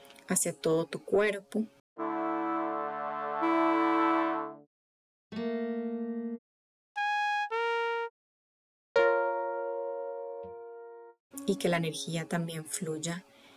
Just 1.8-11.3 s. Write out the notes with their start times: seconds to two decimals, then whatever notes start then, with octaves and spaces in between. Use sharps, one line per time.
1.99 D3 A3 E4
3.42 E4
5.32 A3 A#3
6.97 G#5
7.52 A#4
8.96 F4 A#4 C#5